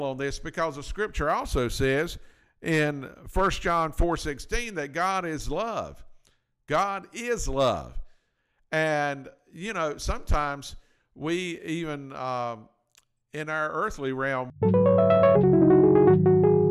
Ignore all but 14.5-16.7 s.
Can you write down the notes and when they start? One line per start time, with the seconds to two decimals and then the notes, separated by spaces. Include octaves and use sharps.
14.62 G#2 F#3 A4
14.74 B4
14.86 C#5
14.98 E5
15.10 E5
15.23 C#5
15.34 C#2 C#3 F#3 G#4
15.43 F#4
15.53 E4
15.62 D#4
15.70 F#4
15.83 G#4
15.95 G#4
16.07 G#2 D#3 F#3 F#4
16.26 F#4
16.43 G#4